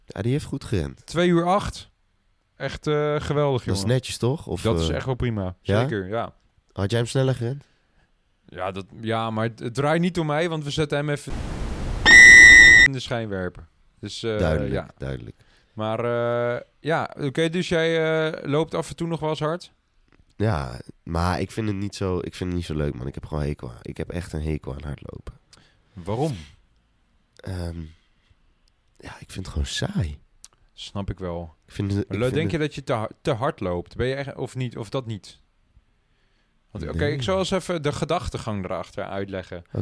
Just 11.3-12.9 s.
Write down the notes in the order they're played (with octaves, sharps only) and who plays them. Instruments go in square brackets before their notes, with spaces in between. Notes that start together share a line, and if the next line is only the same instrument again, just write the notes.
[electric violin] A#6 B6